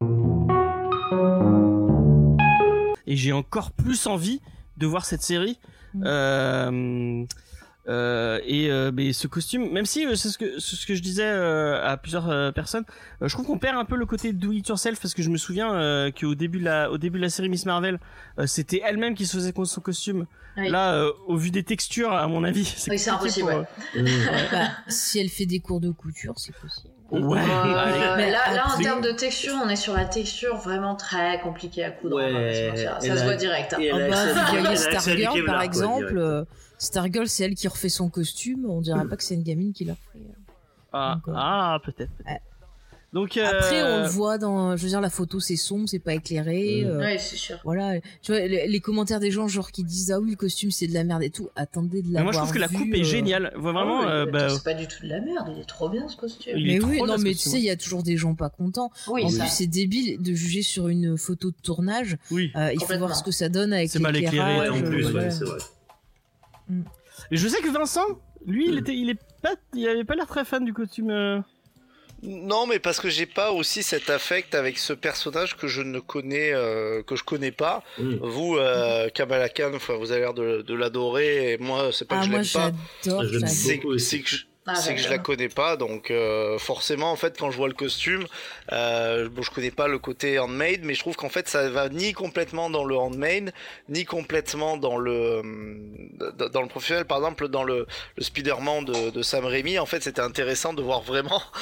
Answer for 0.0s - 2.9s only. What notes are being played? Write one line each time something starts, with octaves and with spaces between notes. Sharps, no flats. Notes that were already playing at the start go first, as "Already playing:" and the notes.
A#2
E2
F#4
D#6
F#3
G#2
D2
G#5
G#4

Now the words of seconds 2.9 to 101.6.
Et j'ai encore plus envie de voir cette série. Mm. Euh, euh, et euh, mais ce costume, même si euh, c'est ce que c'est ce que je disais euh, à plusieurs euh, personnes, euh, je trouve qu'on perd un peu le côté do it yourself parce que je me souviens euh, qu'au début de la au début de la série Miss Marvel, euh, c'était elle-même qui se faisait son costume. Oui. Là, euh, au vu des textures, à mon avis, c'est Oui, impossible, pour, ouais. Bah, si elle fait des cours de couture, c'est possible. Ouais. Euh. Mais là, là, en termes de texture, on est sur la texture vraiment très compliquée à coudre. Ouais, et Ça se la- voit direct. hein. Ah a bah, vous voyez Stargirl Kevlar, par exemple. euh, Stargirl, c'est elle qui refait son costume. On dirait pas que c'est une gamine qui l'a fait. Ah, Encore. ah peut-être. peut-être. Ouais. Donc euh, Après, on le voit dans. Je veux dire, la photo c'est sombre, c'est pas éclairé. Mm. euh, Oui, c'est sûr. Voilà. Tu vois, les, les commentaires des gens genre qui disent ah oui le costume c'est de la merde et tout. Attendez de mais l'avoir moi je trouve que la vu, coupe est euh, géniale. Vraiment, Ah oui, euh, mais bah, C'est pas du tout de la merde, il est trop bien ce costume. Il mais oui, non, mais tu sais, il y a toujours des gens pas contents. Oui, en ça. plus, c'est débile de juger sur une photo de tournage. oui. Euh, il faut voir ce que ça donne avec C'est mal éclairé, Ouais, en euh, plus, ouais, c'est vrai. Et je sais que Vincent, lui, il était, il est pas, il avait pas l'air très fan du costume. Non, mais parce que j'ai pas aussi cet affect avec ce personnage que je ne connais, euh, que je connais pas. Mmh. Vous, euh, Kamala Khan, enfin, vous avez l'air de, de l'adorer, et moi, c'est pas Ah que je l'aime pas. c'est que je, Ah, c'est que je la connais pas, donc euh, forcément, en fait, quand je vois le costume, euh, bon, je connais pas le côté handmade, mais je trouve qu'en fait, ça va ni complètement dans le handmade, ni complètement dans le hum, dans le professionnel. Par exemple, dans le, le Spider-Man de, de Sam Raimi, en fait, c'était intéressant de voir vraiment